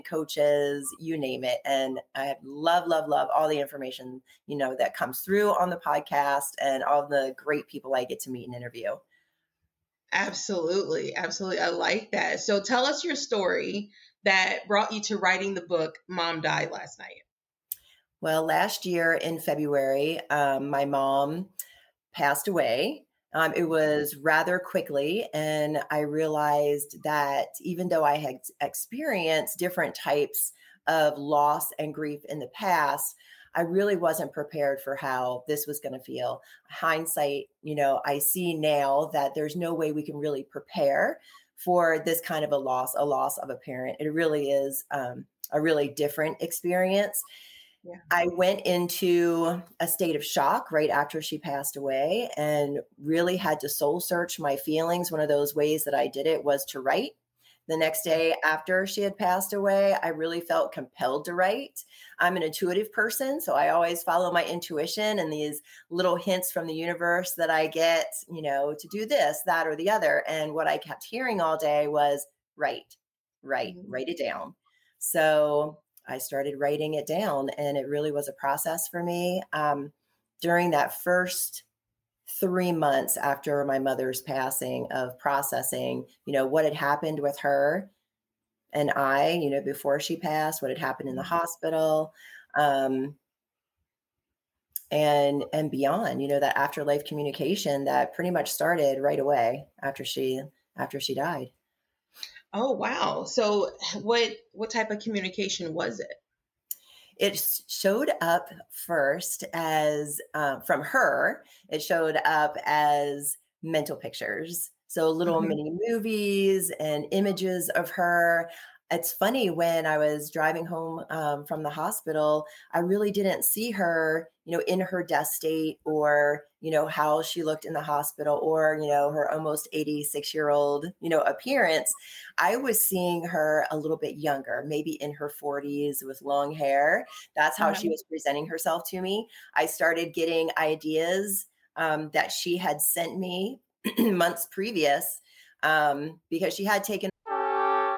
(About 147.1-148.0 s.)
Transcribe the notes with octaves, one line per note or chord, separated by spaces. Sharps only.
C#4 G4 A4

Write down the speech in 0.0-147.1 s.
coaches, you name it. And I love, love, love all the information, you know, that comes through on the podcast and all the great people I get to meet and interview. Absolutely. Absolutely. I like that. So tell us your story that brought you to writing the book, Mom Died Last Night. Well, last year in February, um, my mom passed away. Um, it was rather quickly, and I realized that even though I had experienced different types of loss and grief in the past, I really wasn't prepared for how this was going to feel. Hindsight, you know, I see now that there's no way we can really prepare for this kind of a loss, a loss of a parent. It really is um, a really different experience. Yeah. I went into a state of shock right after she passed away and really had to soul search my feelings. One of those ways that I did it was to write. The next day after she had passed away, I really felt compelled to write. I'm an intuitive person, so I always follow my intuition and these little hints from the universe that I get, you know, to do this, that, or the other. And what I kept hearing all day was write, write, mm-hmm. write it down. So I started writing it down, and it really was a process for me. Um, during that first three months after my mother's passing, of processing, you know, what had happened with her and I, you know, before she passed, what had happened in the mm-hmm. hospital, um, and and beyond, you know, that afterlife communication that pretty much started right away after she after she died. Oh wow! So what what type of communication was it? It showed up first as uh, from her. It showed up as mental pictures. So little mm-hmm. mini movies and images of her it's funny when I was driving home um, from the hospital, I really didn't see her, you know, in her death state or, you know, how she looked in the hospital or, you know, her almost 86 year old, you know, appearance. I was seeing her a little bit younger, maybe in her 40s with long hair. That's how mm-hmm. she was presenting herself to me. I started getting ideas um, that she had sent me months previous um, because she had taken